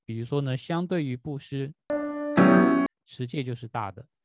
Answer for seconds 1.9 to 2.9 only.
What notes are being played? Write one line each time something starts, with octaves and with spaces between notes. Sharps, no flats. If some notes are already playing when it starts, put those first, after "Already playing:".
Already playing: D4
F#3 B3 C#4 E4 G4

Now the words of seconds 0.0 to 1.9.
比如说呢，相对于布施、